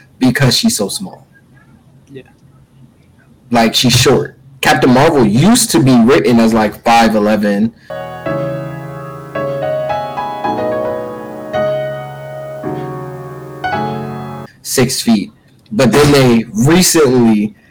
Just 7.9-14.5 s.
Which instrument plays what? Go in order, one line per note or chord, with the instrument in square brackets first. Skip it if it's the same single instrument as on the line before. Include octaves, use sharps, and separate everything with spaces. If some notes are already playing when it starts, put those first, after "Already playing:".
Already playing: [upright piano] E1 E2 B2 C#5 D#5 F#5
D#2 C#3 E3 G#3 C#5 E5
D#2 C#3 G#3 C#5 E5
D#5 F#5
E5 G#5
G#5 B5
B1 A2 F#3 A3 G#5 B5
B4 D#5
C#5
B4
C#2 C#3 G#3 D#5 F#5
D#2 C#3 F#3
F#5
G#1 F#2 C#3 F#3 A3 E5 G#5